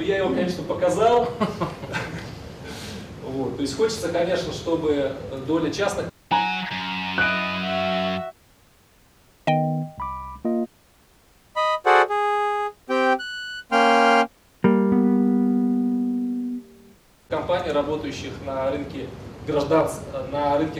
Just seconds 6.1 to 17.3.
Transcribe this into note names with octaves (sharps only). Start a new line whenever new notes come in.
F#3 F#5 G#5 A#5
F#2
E4 D#5 F#6 D7
F#4 E5
D#3 B3 D#5 G5
C2 B5 D6
A#3 F4 D#5
D#5 B5
F#4 G#4 A4 C5 D5 F#5
G#4
C4 G4 G5
F#6
A#3 C#4 G5 C6 F6
G3 A#3
B3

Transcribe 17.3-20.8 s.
компаний, работающих на рынке, граждан, на рынке